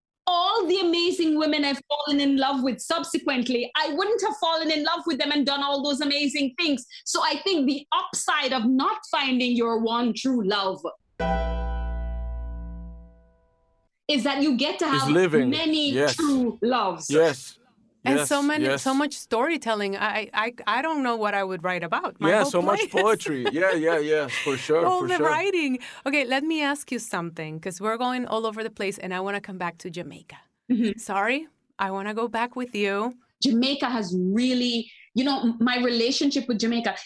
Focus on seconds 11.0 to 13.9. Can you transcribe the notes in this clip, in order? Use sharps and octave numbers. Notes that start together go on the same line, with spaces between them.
A#1 B4 E5 G5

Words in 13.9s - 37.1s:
is that you get to have many Yes. true loves. Yes. And yes, so many, yes. so much storytelling. I, I, I don't know what I would write about. My yeah, whole so much poetry. Yeah, yeah, yeah, for sure, all for the sure. writing. Okay, let me ask you something because we're going all over the place, and I want to come back to Jamaica. Mm-hmm. Sorry, I want to go back with you. Jamaica has really, you know, my relationship with Jamaica.